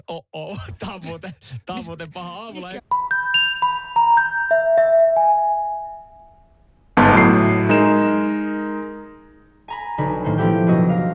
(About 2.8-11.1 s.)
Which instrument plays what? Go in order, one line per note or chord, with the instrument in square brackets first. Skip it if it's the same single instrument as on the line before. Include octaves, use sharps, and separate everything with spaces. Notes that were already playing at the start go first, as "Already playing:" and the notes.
[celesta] B5
G6
F7
B5
A#5
G6
E5
E5
G#5
[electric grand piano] G1 G#2 B3 A5
A2 F#3 C7
G#3 D#4 A#4 E7
[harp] G#5 A#5 B5
B1 D3 D#4 B5
A2 D#3 A#3 C5
F3 B3 D4 E4 G4 G5
F#1 B2 F#3 F#4 D#5 E6
A#4 F5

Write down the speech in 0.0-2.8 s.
että oh, oh, tää on muuten, tää on muuten paha. Aamulla mikä-